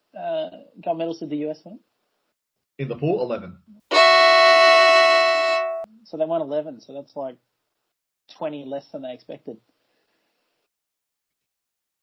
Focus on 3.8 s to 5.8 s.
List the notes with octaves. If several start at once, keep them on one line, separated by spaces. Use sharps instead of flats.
F#4 E5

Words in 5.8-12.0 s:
So they won 11, so that's like 20 less than they expected.